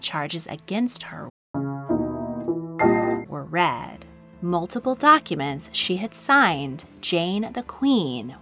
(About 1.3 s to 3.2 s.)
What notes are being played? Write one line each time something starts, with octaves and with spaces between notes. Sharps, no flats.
C#3
D#2 B2 D#4 E4
E3
C2 A#2 G4 D#5 A5 C7